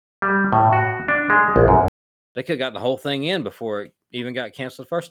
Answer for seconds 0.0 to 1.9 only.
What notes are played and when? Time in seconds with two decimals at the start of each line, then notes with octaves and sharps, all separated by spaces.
0.22 G3
0.53 A2
0.73 F#4
1.08 D4
1.30 G#3
1.56 A#1
1.68 F#2